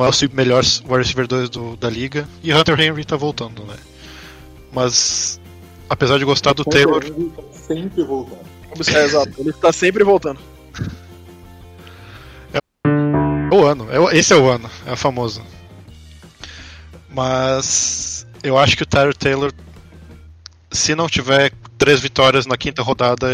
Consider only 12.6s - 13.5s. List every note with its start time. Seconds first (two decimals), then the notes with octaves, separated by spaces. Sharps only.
12.85 D3
13.14 D2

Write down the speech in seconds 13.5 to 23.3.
o ano, é, esse é o ano, é o famoso. Mas eu acho que o Tyler Taylor, se não tiver três vitórias na quinta rodada,